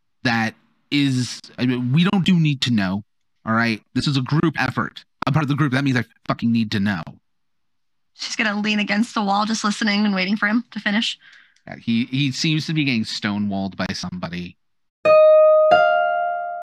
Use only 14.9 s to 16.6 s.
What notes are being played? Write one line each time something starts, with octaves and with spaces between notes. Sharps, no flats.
D#5
F5